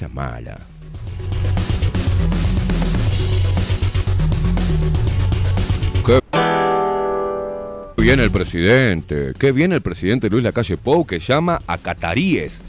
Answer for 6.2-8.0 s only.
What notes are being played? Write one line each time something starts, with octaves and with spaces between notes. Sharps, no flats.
E3 G#3 B3 D4 G4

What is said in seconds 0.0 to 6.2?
seas mala. Qué